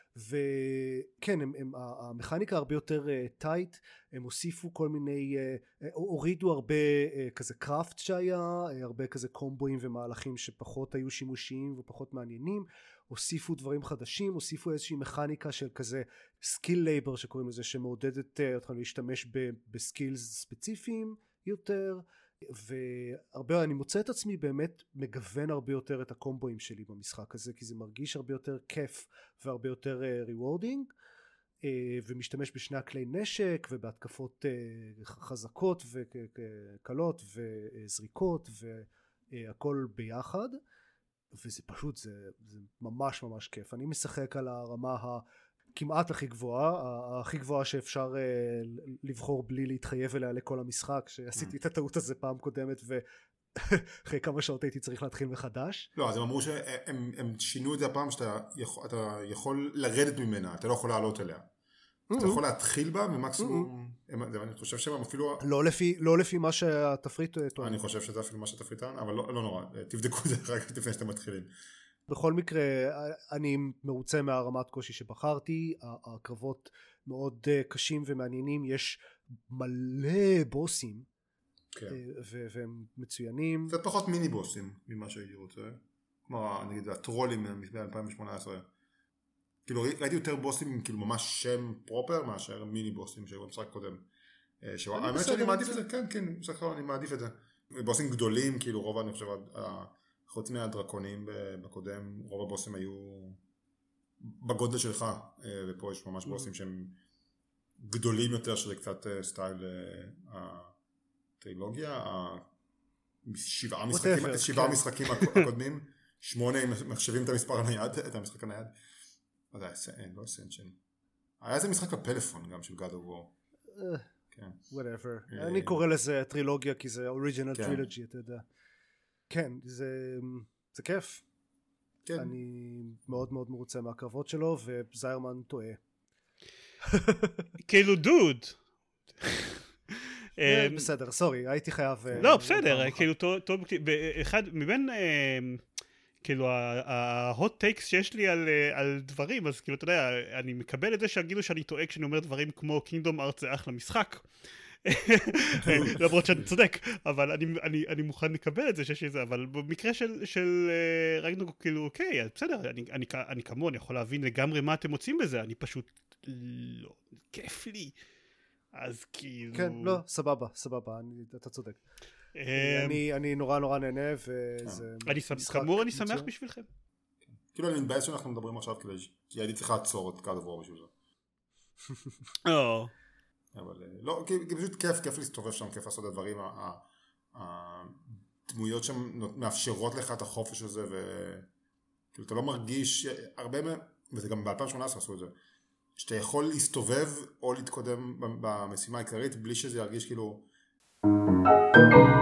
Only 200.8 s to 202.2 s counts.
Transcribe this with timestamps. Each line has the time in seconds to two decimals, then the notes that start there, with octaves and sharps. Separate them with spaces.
201.03 G#2
201.27 F#2
201.45 G#4 D#5 F#5 E6
201.74 A#2 D#3 B4 G6
201.91 B1 C#3 B4 A#5 D6 C7